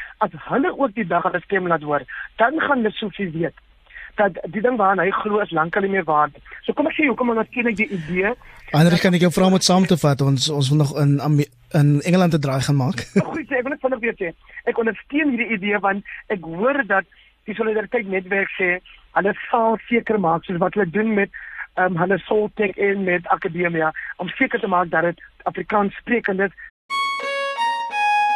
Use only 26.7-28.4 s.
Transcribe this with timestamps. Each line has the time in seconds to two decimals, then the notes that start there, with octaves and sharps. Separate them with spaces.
26.90 C#6
27.22 C#5
27.58 A#5
27.91 G#5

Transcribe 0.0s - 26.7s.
As hulle ook die dag hulle stem laat hoor, dan gaan hulle soveel weet dat die ding waarna hy glo is lankal nie meer waar nie. So kom ek sê hoekom ons skien ek die idee. Ander kan ek jou vra om dit saam te vat. Ons ons wil nog in in Engeland te draai gaan maak. Goed, ek wil net vinnig weet sê. Ek ondersteun hierdie idee want ek hoor dat die solidariteit netwerk sê hulle sal seker maak soos wat hulle doen met um, hulle Soltech en met akademia om seker te maak dat dit Afrikaans sprekendes